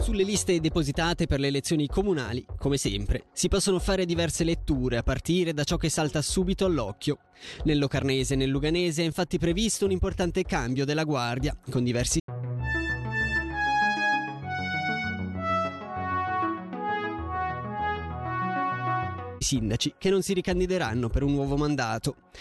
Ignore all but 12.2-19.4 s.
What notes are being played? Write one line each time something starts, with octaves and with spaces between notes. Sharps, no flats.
B2
B2
C#2 A5
E4
B2
A3 A5
C#2
E4
C#3 G#5
C#3
G#3
D#4
C#3
C#3
F#2 F#5
F#2
D#3
A3
F#2
F#2
F#2 E5
F#2
C#3
G#3 F#4
F#2
F#2
A2
E4
F#3
B3 G#4
A2
E4
E2 F#4
E2
B2
G#3 G#4
E2
E2
B2 F#4
E4
F#3
C#4
B2
E4
F#2
B3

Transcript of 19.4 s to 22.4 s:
sindaci che non si ricandideranno per un nuovo mandato.